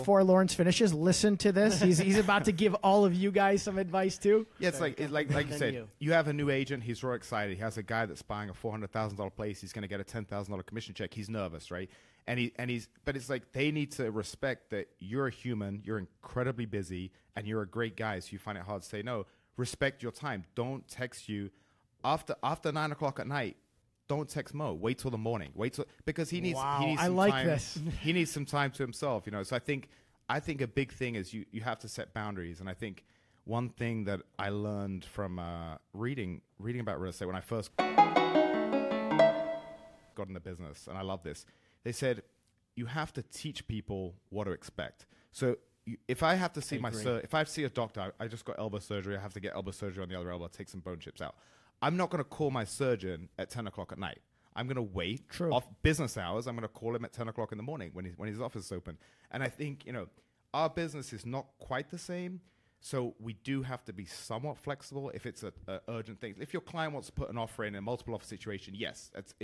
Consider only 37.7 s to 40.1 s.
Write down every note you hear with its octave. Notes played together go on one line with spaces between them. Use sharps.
A3 F#4 F#5
E3 G#4 G#5
E3 F#4 F#5
D#4
A3
C#4
A3
D#3
E5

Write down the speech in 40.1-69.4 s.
got in the business, and I love this. They said you have to teach people what to expect. So you, if I have to see my sur- if I have to see a doctor, I just got elbow surgery. I have to get elbow surgery on the other elbow, take some bone chips out. I'm not going to call my surgeon at ten o'clock at night. I'm going to wait True. off business hours. I'm going to call him at 10 o'clock in the morning when, he, when his office is open. And I think, you know, our business is not quite the same. So we do have to be somewhat flexible if it's a, a urgent thing. If your client wants to put an offer in a multiple offer situation, yes, it's